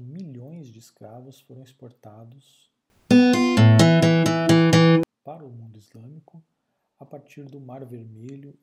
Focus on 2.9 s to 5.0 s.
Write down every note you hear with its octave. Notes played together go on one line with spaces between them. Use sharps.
B3
F4
A2
E3
E3
E3
E3
E3